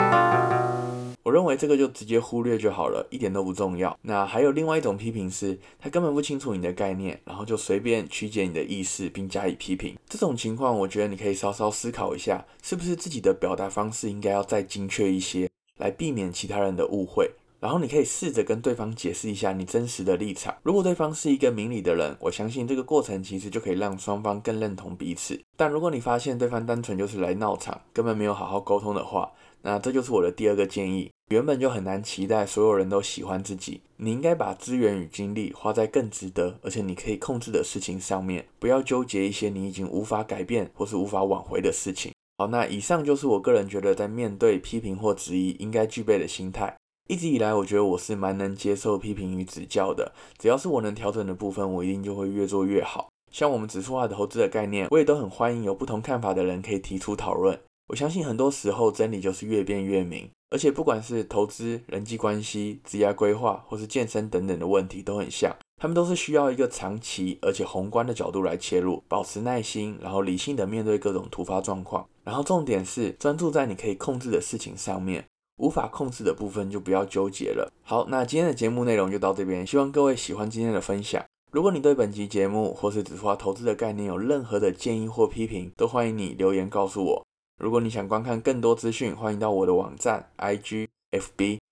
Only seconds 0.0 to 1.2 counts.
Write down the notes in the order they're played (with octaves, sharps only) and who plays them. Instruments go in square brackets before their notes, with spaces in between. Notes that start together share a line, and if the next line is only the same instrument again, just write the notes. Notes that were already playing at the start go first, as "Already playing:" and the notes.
Already playing: [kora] B2 G3 A4 B4
D4 F4
B2
B2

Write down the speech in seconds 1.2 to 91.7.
我认为这个就直接忽略就好了，一点都不重要。那还有另外一种批评是，他根本不清楚你的概念，然后就随便曲解你的意思并加以批评。这种情况，我觉得你可以稍稍思考一下，是不是自己的表达方式应该要再精确一些，来避免其他人的误会。然后你可以试着跟对方解释一下你真实的立场。如果对方是一个明理的人，我相信这个过程其实就可以让双方更认同彼此。但如果你发现对方单纯就是来闹场，根本没有好好沟通的话，那这就是我的第二个建议。原本就很难期待所有人都喜欢自己，你应该把资源与精力花在更值得而且你可以控制的事情上面，不要纠结一些你已经无法改变或是无法挽回的事情。好，那以上就是我个人觉得在面对批评或质疑应该具备的心态。一直以来，我觉得我是蛮能接受批评与指教的，只要是我能调整的部分，我一定就会越做越好。像我们指数化投资的概念，我也都很欢迎有不同看法的人可以提出讨论。我相信很多时候真理就是越辩越明，而且不管是投资、人际关系、职业规划或是健身等等的问题都很像，他们都是需要一个长期而且宏观的角度来切入，保持耐心，然后理性的面对各种突发状况，然后重点是专注在你可以控制的事情上面，无法控制的部分就不要纠结了。好，那今天的节目内容就到这边，希望各位喜欢今天的分享。如果你对本期节目或是指数化投资的概念有任何的建议或批评，都欢迎你留言告诉我。如果你想观看更多资讯，欢迎到我的网站、IG、FB。